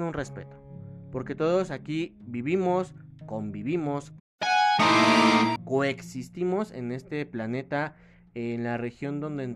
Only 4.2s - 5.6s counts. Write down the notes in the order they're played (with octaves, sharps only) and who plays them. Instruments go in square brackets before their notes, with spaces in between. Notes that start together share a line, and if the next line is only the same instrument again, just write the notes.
[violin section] F#5 [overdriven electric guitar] G#5
[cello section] A#2 E4 [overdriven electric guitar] A3 C5 [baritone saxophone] D#4 [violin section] A#5 D6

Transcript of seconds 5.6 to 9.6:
coexistimos en este planeta, en la región donde